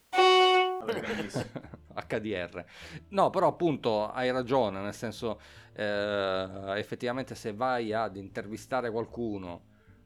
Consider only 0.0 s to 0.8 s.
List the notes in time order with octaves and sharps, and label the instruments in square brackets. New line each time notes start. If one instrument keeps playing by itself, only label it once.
[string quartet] F#4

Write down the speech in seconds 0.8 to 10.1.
alla grandissima. HDR. No, però appunto hai ragione, nel senso eh, effettivamente se vai ad intervistare qualcuno